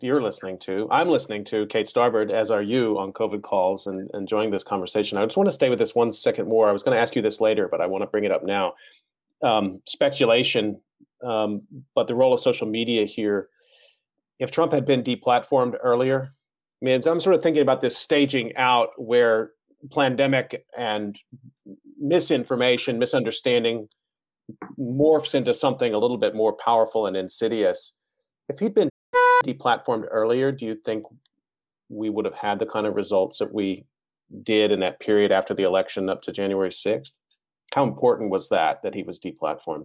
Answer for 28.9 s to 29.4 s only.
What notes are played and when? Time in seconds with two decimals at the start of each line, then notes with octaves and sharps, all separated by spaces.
29.14 B4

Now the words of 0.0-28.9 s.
you're listening to, I'm listening to Kate Starbird, as are you, on COVID calls and enjoying this conversation. I just want to stay with this one second more. I was going to ask you this later, but I want to bring it up now. Um, speculation, um, but the role of social media here. If Trump had been deplatformed earlier, I mean, I'm sort of thinking about this staging out where pandemic and misinformation, misunderstanding morphs into something a little bit more powerful and insidious. If he'd been